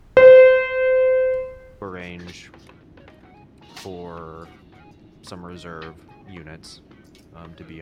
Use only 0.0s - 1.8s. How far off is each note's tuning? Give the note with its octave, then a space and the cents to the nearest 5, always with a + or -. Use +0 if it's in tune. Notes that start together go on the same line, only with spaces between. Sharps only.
C5 -25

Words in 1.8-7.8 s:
arrange for some reserve units um, to be